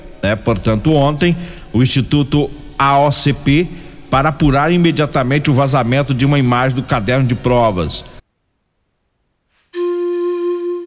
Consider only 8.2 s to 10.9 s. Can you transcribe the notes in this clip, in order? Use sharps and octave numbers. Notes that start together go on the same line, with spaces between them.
F4